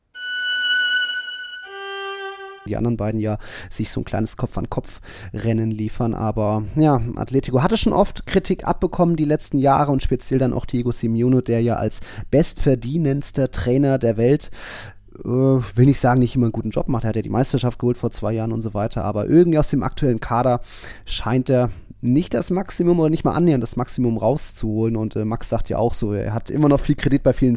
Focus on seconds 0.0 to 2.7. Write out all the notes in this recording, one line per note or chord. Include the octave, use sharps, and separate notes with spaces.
F#6
G4